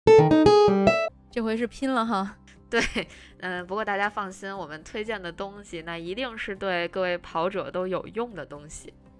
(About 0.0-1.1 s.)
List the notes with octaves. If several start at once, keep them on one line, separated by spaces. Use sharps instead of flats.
A4
D#3
D#4
G#4
G3
E5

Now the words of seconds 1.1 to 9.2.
这回是拼了哈。对，嗯， 不过大家放心，我们推荐的东西那一定是对各位跑者都有用的东西。